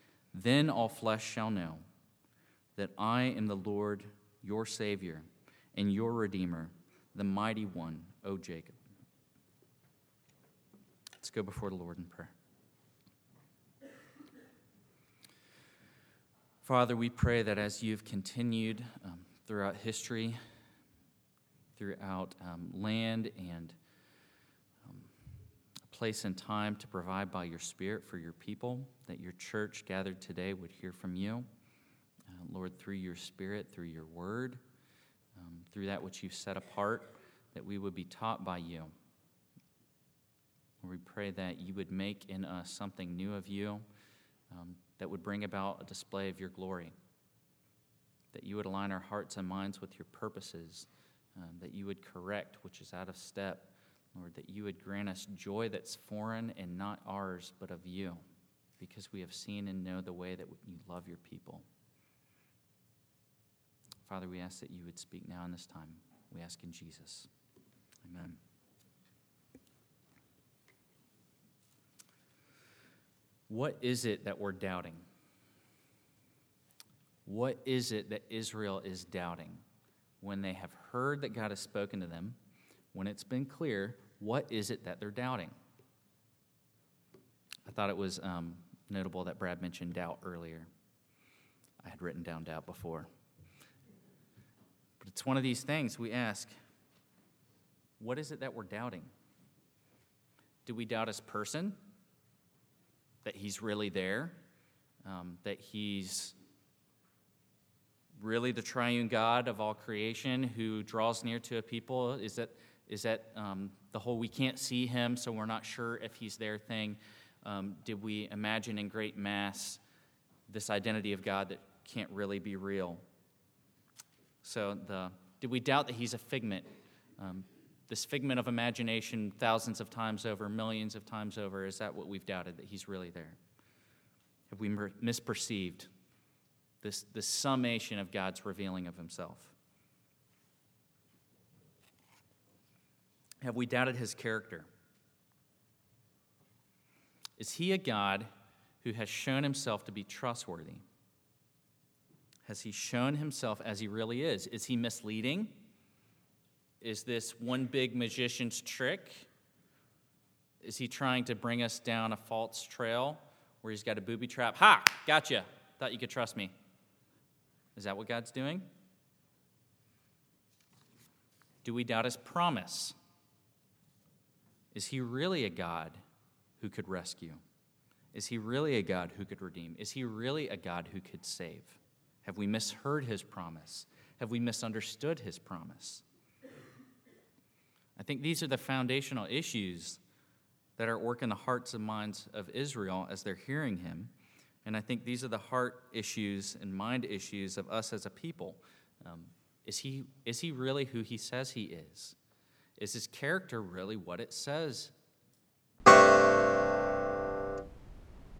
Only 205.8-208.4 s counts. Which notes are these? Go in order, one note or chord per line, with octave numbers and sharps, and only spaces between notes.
G2 C3 A3 F#5 A5 C#6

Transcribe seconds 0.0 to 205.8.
Then all flesh shall know that I am the Lord your Savior and your Redeemer, the mighty one, O Jacob. Let's go before the Lord in prayer. Father, we pray that as you've continued um, throughout history, throughout um, land and um, place and time to provide by your Spirit for your people, that your church gathered today would hear from you. Uh, Lord, through your Spirit, through your word, um, through that which you've set apart, that we would be taught by you. We pray that you would make in us something new of you um, that would bring about a display of your glory. That you would align our hearts and minds with your purposes. Um, that you would correct which is out of step. Lord, that you would grant us joy that's foreign and not ours, but of you. because we have seen and know the way that you love your people. Father, we ask that you would speak now in this time. We ask in Jesus. Amen. What is it that we're doubting? What is it that Israel is doubting? When they have heard that God has spoken to them, when it's been clear, what is it that they're doubting? I thought it was um, notable that Brad mentioned doubt earlier. I had written down doubt before. But it's one of these things we ask what is it that we're doubting? Do we doubt his person? That he's really there? Um, that he's really the triune God of all creation who draws near to a people? Is that, is that um, the whole we can't see him, so we're not sure if he's there thing? Um, did we imagine in great mass this identity of God that can't really be real? So, the, did we doubt that he's a figment? Um, this figment of imagination thousands of times over, millions of times over, is that what we've doubted, that he's really there? Have we misperceived this, this summation of God's revealing of himself? Have we doubted his character? Is he a God who has shown himself to be trustworthy? Has he shown himself as he really is? Is he misleading? Is this one big magician's trick? Is he trying to bring us down a false trail where he's got a booby trap? Ha! Gotcha. Thought you could trust me. Is that what God's doing? Do we doubt his promise? Is he really a God who could rescue? Is he really a God who could redeem? Is he really a God who could save? Have we misheard his promise? Have we misunderstood his promise? I think these are the foundational issues that are working the hearts and minds of Israel as they're hearing him. And I think these are the heart issues and mind issues of us as a people. Um, is, he, is he really who he says he is? Is his character really what it says?